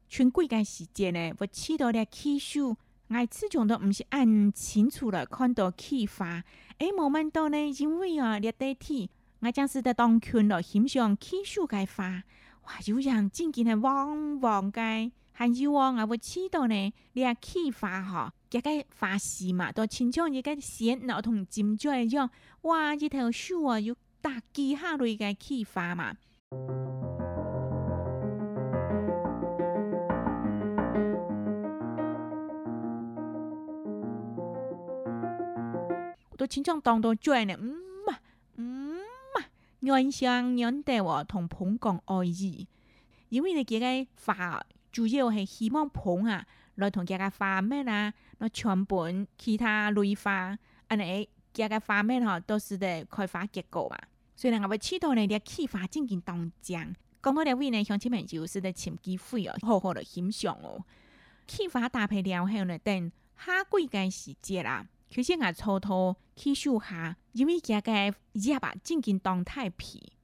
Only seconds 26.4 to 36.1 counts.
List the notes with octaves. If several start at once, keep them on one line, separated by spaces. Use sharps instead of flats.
C3
C3
C3
F2
F2
F1
C3
F1
F2
C3
G#3
G#3
C3
F2
G#3
F3
A#1
F3
F3
G#3
F3
A#1
A#1
G#2
G#3
A#1
G#3
F3
G#2
G#3
D#4
A#2
D#4
D#4
D#4
D#4
A#2
A#2
A#2
D#4
D#4
D#4
D#4
G#3
A#2
A#2
F3
C4
F3
C4
A#2
F4
F4
A#2
F3
F4